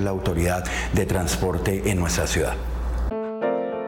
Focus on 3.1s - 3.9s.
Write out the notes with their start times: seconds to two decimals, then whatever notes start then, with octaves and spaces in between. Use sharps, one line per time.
3.11 A3
3.41 C4 F4 A#4 D5
3.72 A3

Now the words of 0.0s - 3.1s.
es la autoridad de transporte en nuestra ciudad.